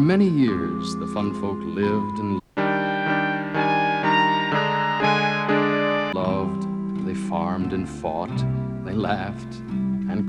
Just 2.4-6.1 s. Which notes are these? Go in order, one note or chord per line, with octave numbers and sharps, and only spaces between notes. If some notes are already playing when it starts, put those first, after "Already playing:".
D#3 G3 D4 G5
D#3 G3 D4
D#3 G3 D4 G#5
D#3 G3 D4 A#5
D3 G#3 D4 G#4 A#5
D3 G#3 D4 G#4 G#5
D3 G#3 D4 G#4 D5